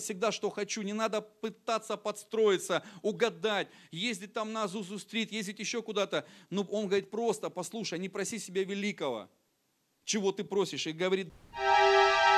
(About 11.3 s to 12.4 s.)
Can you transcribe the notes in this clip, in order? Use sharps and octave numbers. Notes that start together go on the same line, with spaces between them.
G4 E5 G5 G#5 A#5